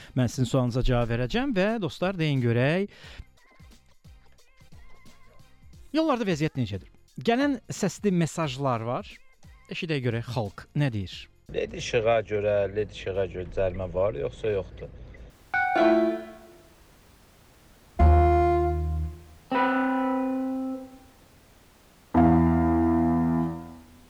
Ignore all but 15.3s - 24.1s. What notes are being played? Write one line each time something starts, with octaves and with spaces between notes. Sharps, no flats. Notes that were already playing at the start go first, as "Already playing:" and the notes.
F#5 G5
A3 E4 F4
D#2 F4
C4 B4
E2 F5